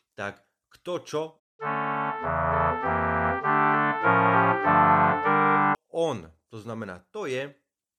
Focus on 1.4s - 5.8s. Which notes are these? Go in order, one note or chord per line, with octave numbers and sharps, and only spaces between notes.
D3 A3 C#4 A4
E2 C#3 E3
A4
F2 E3 A#3 G4
D3 A3 D4 G4
A4
A2 F3 C#4 A#4
G4
G2 D3 F3 A3 D4 A4
D3 G3 D4 A#4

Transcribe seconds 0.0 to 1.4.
tak kto čo?